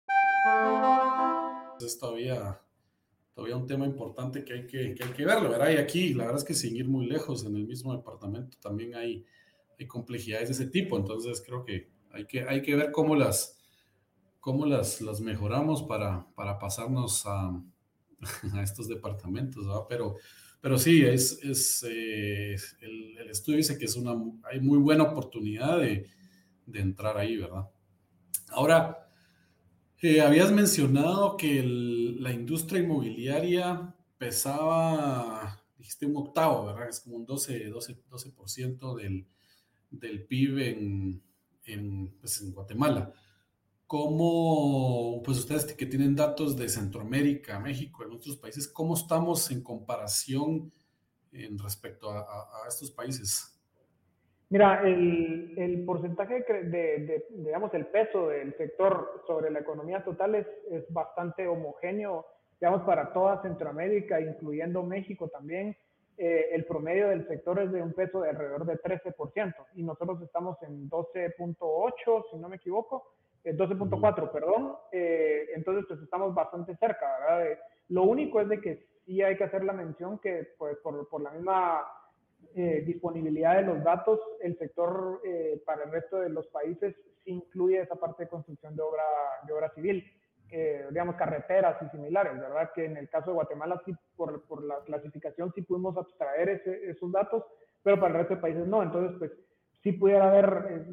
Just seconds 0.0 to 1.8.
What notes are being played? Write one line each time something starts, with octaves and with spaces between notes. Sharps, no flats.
G5
G5
A3
C4
C4
C4
E4